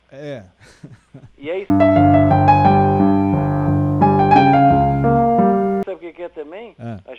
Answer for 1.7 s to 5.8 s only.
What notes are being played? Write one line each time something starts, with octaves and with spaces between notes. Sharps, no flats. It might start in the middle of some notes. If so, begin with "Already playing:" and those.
Already playing: G2
E5
G1 F5
E5
G1 G5
G#5
G3 G5
G2
G1
G1
G3 G#5
G5
G#5
C#3 G5
F5
C#2
A#3
G3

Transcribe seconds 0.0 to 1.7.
É. e aí,